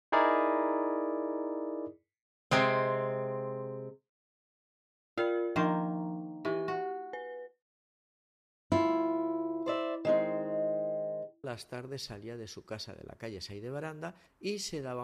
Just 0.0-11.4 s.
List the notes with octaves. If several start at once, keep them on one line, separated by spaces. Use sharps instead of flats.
D#4 E4 G#4 A#4 D5
C3 G#3 C4
F4 A#4 D5 F5
D#3 F3 A#3 C5
E3 G4 C#6
F#4
B4
D2 E4 F4
C5 D5 E5
D#3 G#3 C4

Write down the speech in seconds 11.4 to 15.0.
las tardes salía de su casa de la calle Say de Baranda y se daba